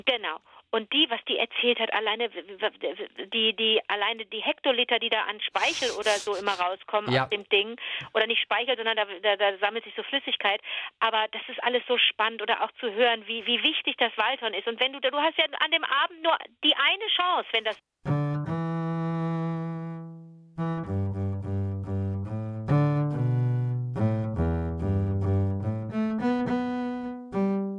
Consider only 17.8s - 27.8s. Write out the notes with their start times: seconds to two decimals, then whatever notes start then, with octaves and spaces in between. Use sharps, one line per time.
18.05 D3
18.46 E3
20.58 E3
20.86 G2
21.13 G2
21.42 G2
21.84 G2
22.25 A2
22.67 D3
23.10 B2
23.94 A2
24.36 E2
24.79 G2
25.21 G2
25.63 A2
25.91 A3
26.20 B3
26.47 B3
27.32 G3